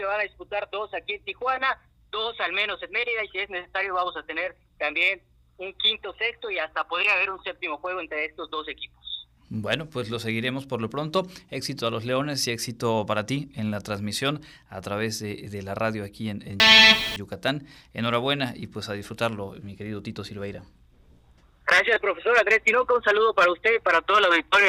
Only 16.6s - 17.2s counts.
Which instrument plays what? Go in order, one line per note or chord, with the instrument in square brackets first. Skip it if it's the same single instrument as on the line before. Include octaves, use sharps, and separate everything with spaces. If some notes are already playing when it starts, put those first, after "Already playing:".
Already playing: [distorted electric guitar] A3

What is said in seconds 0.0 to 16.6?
se van a disputar dos aquí en Tijuana, dos al menos en Mérida, y si es necesario vamos a tener también un quinto, sexto y hasta podría haber un séptimo juego entre estos dos equipos. Bueno, pues lo seguiremos por lo pronto. Éxito a los Leones y éxito para ti en la transmisión a través de, la radio aquí en, en